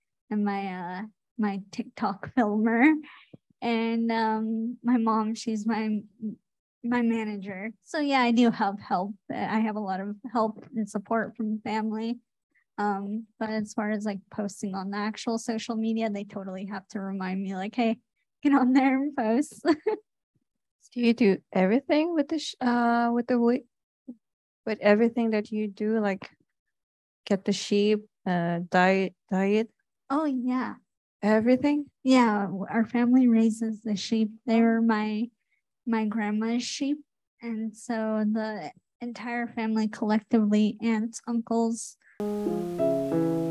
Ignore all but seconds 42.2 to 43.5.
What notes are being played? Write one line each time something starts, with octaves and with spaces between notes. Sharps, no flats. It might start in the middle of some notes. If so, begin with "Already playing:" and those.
Already playing: G#3
F3
C#3 E5
E3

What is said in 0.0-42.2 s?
and my uh my TikTok filmer, and um, my mom, she's my my manager. So yeah, I do have help. I have a lot of help and support from family. Um, but as far as like posting on the actual social media, they totally have to remind me, like, hey, get on there and post. do you do everything with the sh- uh with the with everything that you do, like get the sheep, uh, diet, diet? Oh yeah, Everything? Yeah, our family raises the sheep. They were my my grandma's sheep, and so the entire family collectively, aunts, uncles,